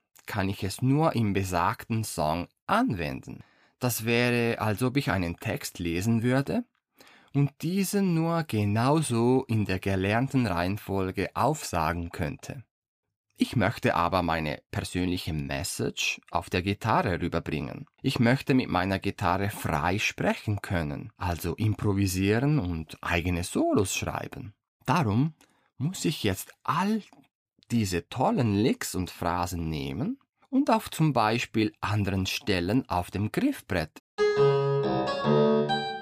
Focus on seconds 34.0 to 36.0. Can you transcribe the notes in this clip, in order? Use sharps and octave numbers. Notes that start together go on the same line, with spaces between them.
G#4
C#3
C2
C#4
D2
G5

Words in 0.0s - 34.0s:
kann ich es nur im besagten Song anwenden. Das wäre, als ob ich einen Text lesen würde und diesen nur genauso in der gelernten Reihenfolge aufsagen könnte. Ich möchte aber meine persönliche Message auf der Gitarre rüberbringen. Ich möchte mit meiner Gitarre frei sprechen können, also improvisieren und eigene Solos schreiben. Darum muss ich jetzt all diese tollen Licks und Phrasen nehmen und auf zum Beispiel anderen Stellen auf dem Griffbrett